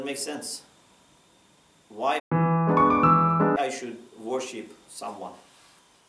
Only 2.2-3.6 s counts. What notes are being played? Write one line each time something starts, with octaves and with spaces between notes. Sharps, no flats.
E3
G#3 B3 D4
C#6
D6
E3 E6
G#3 B3 D4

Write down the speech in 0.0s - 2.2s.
make sense. Why